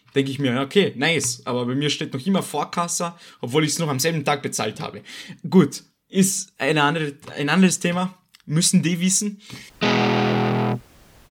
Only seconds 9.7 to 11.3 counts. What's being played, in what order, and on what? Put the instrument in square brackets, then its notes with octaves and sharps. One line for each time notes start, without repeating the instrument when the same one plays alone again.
[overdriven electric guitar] B2 G#3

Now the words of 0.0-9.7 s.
Denke ich mir, okay, nice, aber bei mir steht noch immer Vorkasse, obwohl ich es noch am selben Tag bezahlt habe. Gut, ist eine andere, ein anderes Thema müssen die wissen.